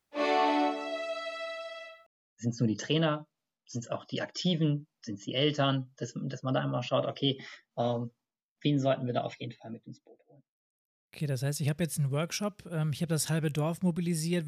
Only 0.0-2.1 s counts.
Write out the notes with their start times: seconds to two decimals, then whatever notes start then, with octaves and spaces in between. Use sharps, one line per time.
0.15 A3 D4 F#4 D5
0.45 E5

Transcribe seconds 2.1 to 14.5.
Sind es nur die Trainer? Sind es auch die Aktiven? Sind es die Eltern? Dass, dass man da einmal schaut, okay, ähm, wen sollten wir da auf jeden Fall mit ins Boot holen? Okay, das heißt, ich habe jetzt einen Workshop, ähm, ich habe das halbe Dorf mobilisiert,